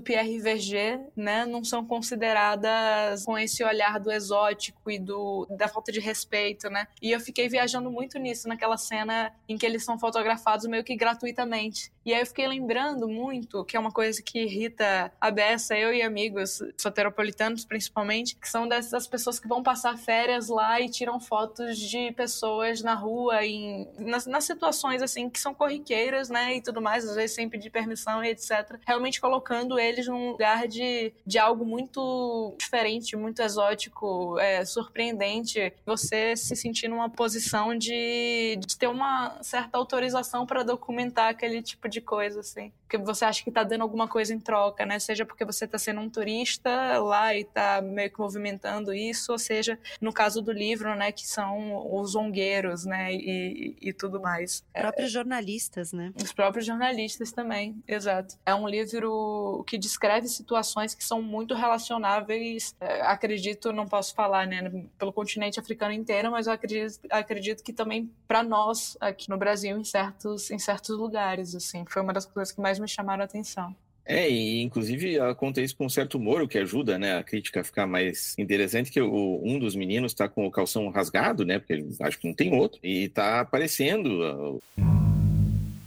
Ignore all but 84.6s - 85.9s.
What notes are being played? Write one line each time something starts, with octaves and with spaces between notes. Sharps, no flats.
G#1 G2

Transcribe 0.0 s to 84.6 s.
Pierre Verger, né, não são consideradas com esse olhar do exótico e do, da falta de respeito, né? E eu fiquei viajando muito nisso, naquela cena em que eles são fotografados meio que gratuitamente. E aí eu fiquei lembrando muito, que é uma coisa que irrita a beça, eu e amigos soteropolitanos principalmente, que são dessas pessoas que vão passar férias lá e tiram fotos de pessoas na rua em, nas, nas, situações assim que são corriqueiras, né, e tudo mais, às vezes sem pedir permissão e etc. Realmente colocando eles num lugar de, de algo muito diferente, muito exótico, é, surpreendente. Você se sentir numa posição de, de ter uma certa autorização para documentar aquele tipo de coisa, assim. Porque você acha que está dando alguma coisa em troca, né? Seja porque você está sendo um turista lá e está meio que movimentando isso, ou seja, no caso do livro, né, que são os zongueiros, né, e, e, tudo mais. Os próprios é, jornalistas, né? Os próprios jornalistas também, exato. É um livro que descreve situações que são muito relacionáveis, é, acredito, não posso falar, né, pelo continente africano inteiro, mas eu acredito, acredito que também para nós aqui no Brasil, em certos, em certos lugares, assim, foi uma das coisas que mais me chamaram a atenção. É, e inclusive conta isso com um certo humor, o que ajuda, né, a crítica a ficar mais interessante, que o, um dos meninos tá com o calção rasgado, né, porque acho que não tem outro, e tá aparecendo